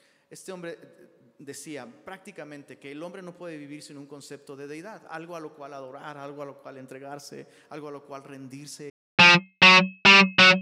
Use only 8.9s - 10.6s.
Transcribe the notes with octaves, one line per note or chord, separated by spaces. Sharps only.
F3
F#3
G3
F#3